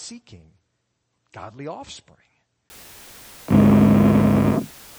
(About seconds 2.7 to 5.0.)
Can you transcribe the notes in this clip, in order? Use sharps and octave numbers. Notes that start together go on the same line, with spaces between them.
G#1 D2 G#2